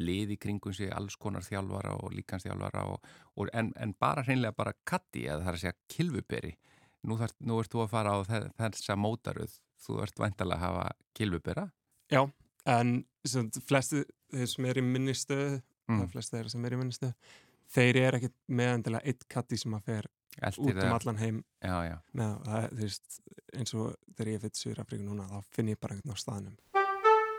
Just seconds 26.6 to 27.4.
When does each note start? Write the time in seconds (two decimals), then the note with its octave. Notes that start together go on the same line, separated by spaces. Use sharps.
26.75 G4
27.04 A4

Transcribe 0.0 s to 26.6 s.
lið í kringum sig, alls konar þjálfara og líkansþjálfara og, og en, en bara hreinlega bara katti eða það er að segja kilvuberi. Nú, þar, nú ert þú að fara á þessa mótaruð, þú ert vantalega að hafa kilvubera? Já, en flesti þeir sem er í minnistöðu, mm. flesti þeir sem er í minnistöðu, þeir eru ekkit meðandilega eitt katti sem að fer út um allan heim já, já. með það, veist, eins og þegar ég fyrir Sýrafríku núna, þá finn ég bara einhvern á staðnum